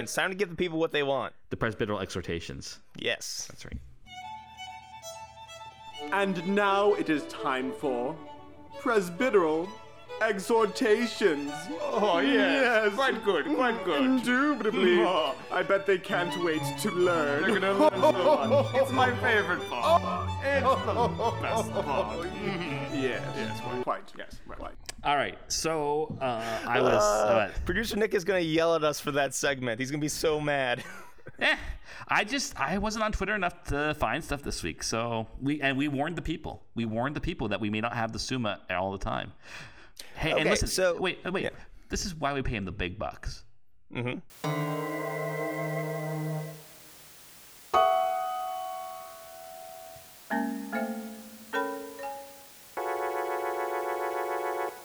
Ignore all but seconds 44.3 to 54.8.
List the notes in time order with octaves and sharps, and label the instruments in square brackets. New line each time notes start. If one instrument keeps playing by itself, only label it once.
[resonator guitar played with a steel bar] D3 [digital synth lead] D#3 [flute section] C5 E5
[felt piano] E5 F#5 C#6 D#6
[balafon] G#3 A#3 C#4 A#4
A3 A#3 A4 C5 E5 G5
C#4 A4 A#4 C#5 G5 B5
C#5 G#5
[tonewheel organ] F4 F#4 G#4 A4 B4 C#5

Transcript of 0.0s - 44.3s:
it's time to give the people what they want. The presbyteral exhortations. Yes. That's right. And now it is time for presbyteral exhortations. Oh, yes. Quite good, quite good. Indubitably. I bet they can't wait to learn. They're gonna learn so much. It's my favorite part. It's the best part. Yes, yes, quite, quite, yes, quite. All right. So uh, I was. Uh, Producer Nick is gonna yell at us for that segment. He's gonna be so mad. eh, I just I wasn't on Twitter enough to find stuff this week. So we and we warned the people. We warned the people that we may not have the Suma all the time. Hey, and listen. so- wait, uh, wait. yeah. This is why we pay him the big bucks. Mm-hmm.